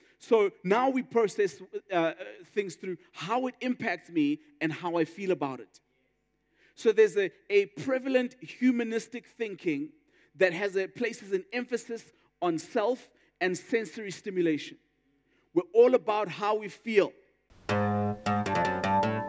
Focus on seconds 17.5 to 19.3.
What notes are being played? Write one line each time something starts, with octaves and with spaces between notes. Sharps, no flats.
G#2
G#2
G2
F2
F#2
G2
A2